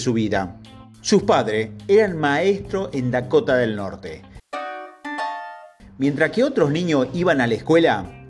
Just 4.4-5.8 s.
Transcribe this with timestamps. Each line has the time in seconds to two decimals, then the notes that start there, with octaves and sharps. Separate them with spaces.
4.53 D#4 F#4 D5
5.05 D4
5.18 D#5 F5 A5 C#6